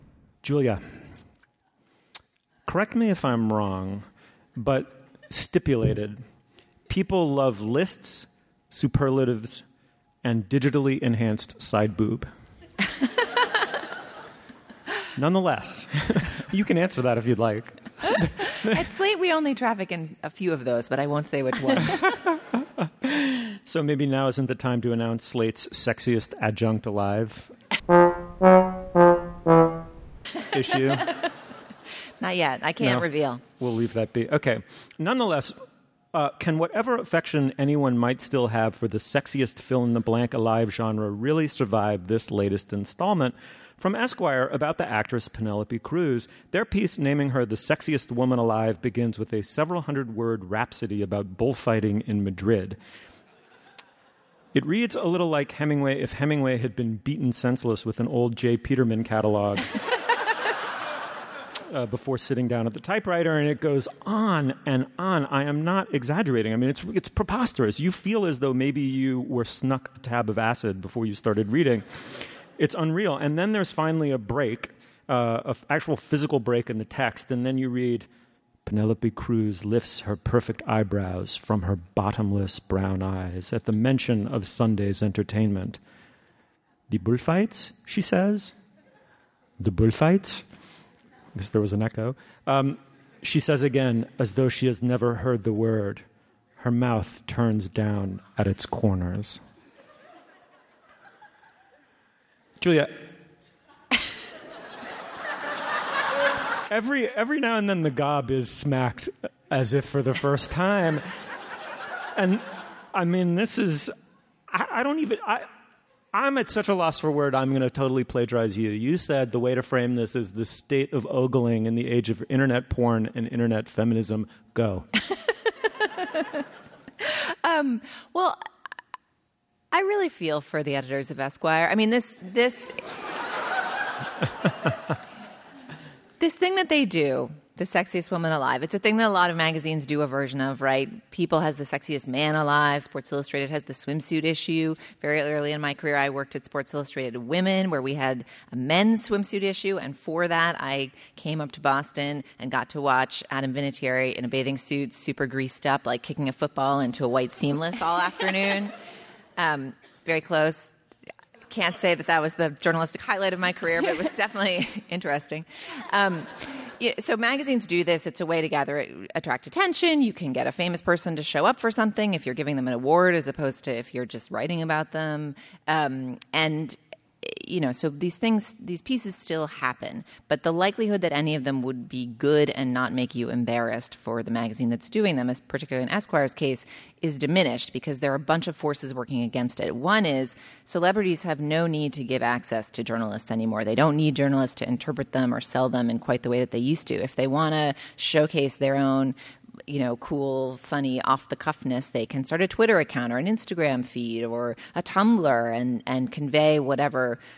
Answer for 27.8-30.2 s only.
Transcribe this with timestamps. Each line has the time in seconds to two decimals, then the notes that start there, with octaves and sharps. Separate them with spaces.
27.89 F3
28.42 F#3
28.95 F3
29.47 E3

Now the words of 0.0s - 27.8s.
Julia, correct me if I'm wrong, but stipulated, people love lists, superlatives, and digitally enhanced side boob. Nonetheless, you can answer that if you'd like. At Slate, we only traffic in a few of those, but I won't say which one. So maybe now isn't the time to announce Slate's sexiest adjunct alive